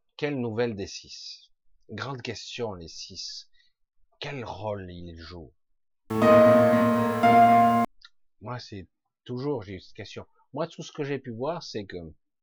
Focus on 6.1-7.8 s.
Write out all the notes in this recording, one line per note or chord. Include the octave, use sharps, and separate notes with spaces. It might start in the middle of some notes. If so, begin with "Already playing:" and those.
Already playing: A2 A3
A#2 D#5
A#2
A#2
A#3
A#2 F5
A#2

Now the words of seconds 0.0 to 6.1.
quelle nouvelle des six? Grande question, les six. Quel rôle ils jouent?